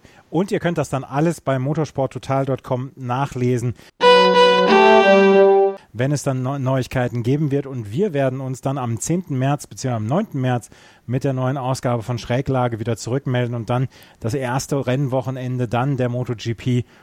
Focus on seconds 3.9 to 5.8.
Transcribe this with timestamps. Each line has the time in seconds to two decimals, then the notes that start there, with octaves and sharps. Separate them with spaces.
4.01 F#3 B4
4.35 F#3 B4
4.68 A3 G4
5.01 G3
5.34 G3